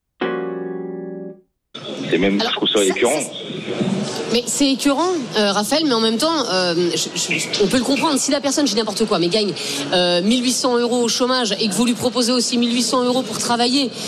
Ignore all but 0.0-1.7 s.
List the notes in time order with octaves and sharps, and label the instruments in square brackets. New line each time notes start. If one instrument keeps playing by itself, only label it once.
[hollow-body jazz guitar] F3 G3 A#3 C#4 F#4 C5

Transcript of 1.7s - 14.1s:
C'est même, Alors, je trouve ça ça- écœurant. Mais c'est écœurant, euh, Raphaël, mais en même temps, euh, je- je- on peut le comprendre. Si la personne, je dis n'importe quoi, mais gagne euh, 1800 euros au chômage et que vous lui proposez aussi 1800 euros pour travailler,